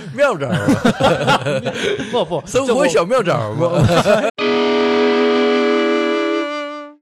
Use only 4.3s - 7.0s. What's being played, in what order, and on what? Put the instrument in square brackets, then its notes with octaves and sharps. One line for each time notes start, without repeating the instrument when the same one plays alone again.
[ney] B3 [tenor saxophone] D4 [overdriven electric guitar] E4 D#5 [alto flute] G#4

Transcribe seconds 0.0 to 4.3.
妙招啊，不不 生活小妙招不。